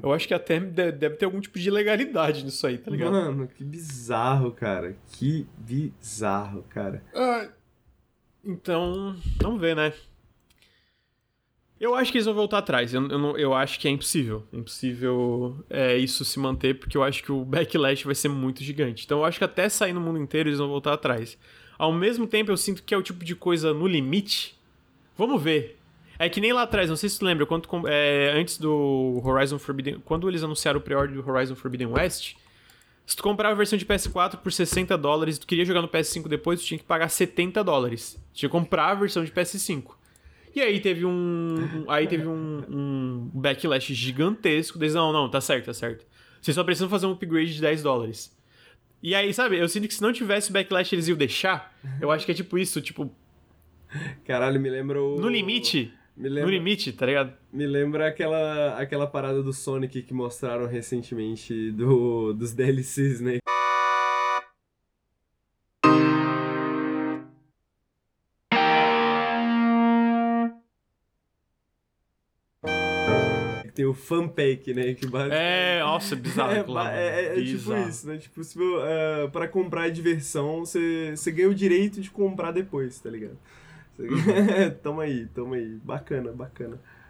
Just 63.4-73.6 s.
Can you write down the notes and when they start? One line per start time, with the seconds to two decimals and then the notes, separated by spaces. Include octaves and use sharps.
63.47 F#4 B4 D5 F#5 D6 D#6
65.84 C3 D#3 D#4 C6 D#6 E7
68.53 A#3 G5
72.64 F2 D#3 G5
73.07 A2 C3 A4 D#5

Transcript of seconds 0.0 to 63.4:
Eu acho que até deve ter algum tipo de legalidade nisso aí, tá ligado? Mano, que bizarro, cara. Que bizarro, cara. Ah, então, vamos ver, né? Eu acho que eles vão voltar atrás. Eu, eu, não, eu acho que é impossível. É impossível é, isso se manter, porque eu acho que o backlash vai ser muito gigante. Então eu acho que até sair no mundo inteiro eles vão voltar atrás. Ao mesmo tempo, eu sinto que é o tipo de coisa no limite. Vamos ver. É que nem lá atrás, não sei se tu lembra, quando, é, antes do Horizon Forbidden. Quando eles anunciaram o pre-order do Horizon Forbidden West. Se tu comprava a versão de PS4 por 60 dólares e tu queria jogar no PS5 depois, tu tinha que pagar 70 dólares. Tinha que comprar a versão de PS5. E aí teve um. aí teve um, um backlash gigantesco. Desde, não, não, tá certo, tá certo. Vocês só precisam fazer um upgrade de 10 dólares. E aí, sabe, eu sinto que se não tivesse backlash eles iam deixar. Eu acho que é tipo isso, tipo. Caralho, me lembrou. No limite. Lembra, no limite, tá ligado? Me lembra aquela, aquela parada do Sonic que mostraram recentemente do, dos DLCs, né?